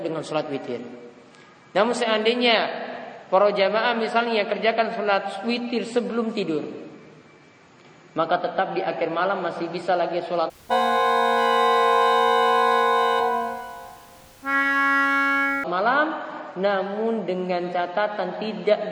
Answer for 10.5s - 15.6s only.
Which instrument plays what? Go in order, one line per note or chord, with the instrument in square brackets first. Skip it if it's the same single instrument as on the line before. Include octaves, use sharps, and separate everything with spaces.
[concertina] A#3 C5 F#5 G#5 B5
[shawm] C#4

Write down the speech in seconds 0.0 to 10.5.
dengan sholat witir. Namun seandainya para jamaah misalnya kerjakan sholat witir sebelum tidur, maka tetap di akhir malam masih bisa lagi sholat